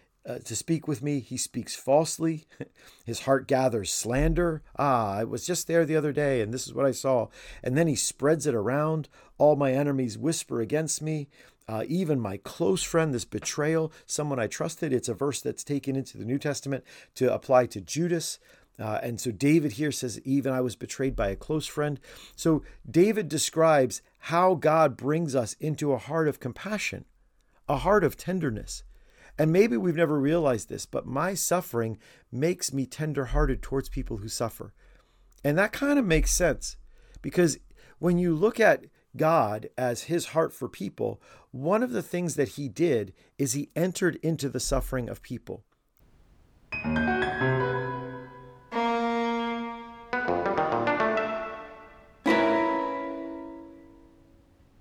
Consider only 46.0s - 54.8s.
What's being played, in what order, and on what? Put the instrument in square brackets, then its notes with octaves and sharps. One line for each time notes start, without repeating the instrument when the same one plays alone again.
[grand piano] D#7
D#2
G6
F#4
G#6
C3
B4
[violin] A#3
[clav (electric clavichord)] B3
F2
G3
D#3
A#2
D4
A3
E5
[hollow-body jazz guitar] C#4 E4 A#4 B4